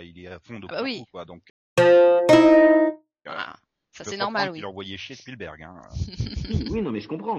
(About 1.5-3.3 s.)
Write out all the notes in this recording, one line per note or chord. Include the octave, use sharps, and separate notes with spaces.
F3
D#4 E4